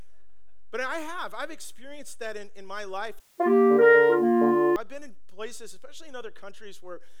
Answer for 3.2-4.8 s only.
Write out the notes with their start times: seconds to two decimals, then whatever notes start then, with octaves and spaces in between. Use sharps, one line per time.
3.40 F4
3.46 A#3 G4
3.70 D3
3.79 A#4
3.94 D3
4.10 F4
4.18 A#3
4.41 D3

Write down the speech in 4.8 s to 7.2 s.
I've been in places, especially in other countries, where